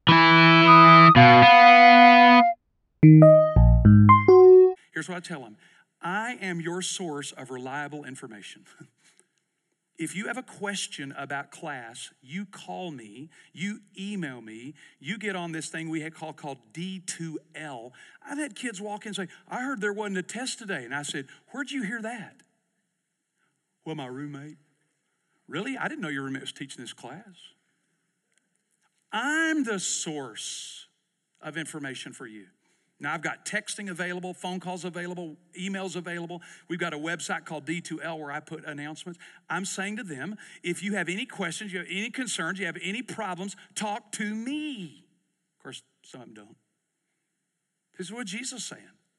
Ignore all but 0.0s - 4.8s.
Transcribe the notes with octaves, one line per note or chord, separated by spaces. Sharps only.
E3 E4
D#6
B2 F5
B3
D#3
D#5
A#1
G#2
C6
F#4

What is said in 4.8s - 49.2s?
Here's what I tell them I am your source of reliable information. if you have a question about class, you call me, you email me, you get on this thing we had called, called D2L. I've had kids walk in and say, I heard there wasn't a test today. And I said, Where'd you hear that? Well, my roommate. Really? I didn't know your roommate was teaching this class. I'm the source of information for you. Now, I've got texting available, phone calls available, emails available. We've got a website called D2L where I put announcements. I'm saying to them if you have any questions, you have any concerns, you have any problems, talk to me. Of course, some of them don't. This is what Jesus is saying.